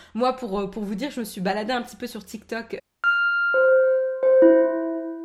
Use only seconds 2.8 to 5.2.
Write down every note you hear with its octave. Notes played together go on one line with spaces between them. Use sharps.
F6
C5
C5
E4